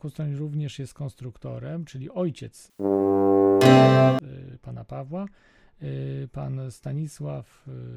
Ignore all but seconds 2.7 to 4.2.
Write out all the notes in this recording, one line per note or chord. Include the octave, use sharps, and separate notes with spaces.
G2
C3 A3 C4